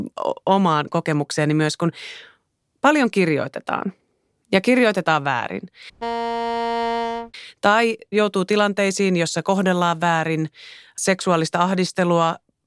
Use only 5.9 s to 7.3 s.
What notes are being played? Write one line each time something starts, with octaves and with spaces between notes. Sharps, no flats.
A#3